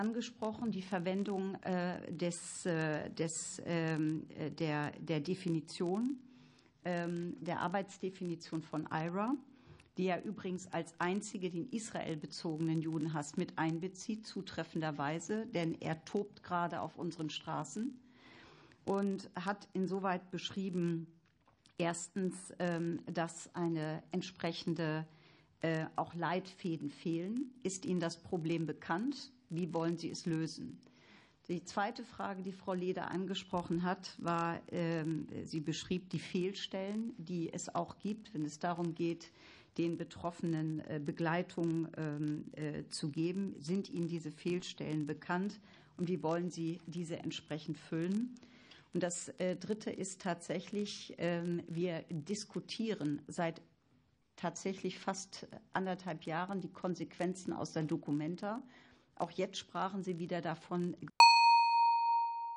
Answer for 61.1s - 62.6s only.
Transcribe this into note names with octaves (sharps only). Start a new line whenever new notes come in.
A#5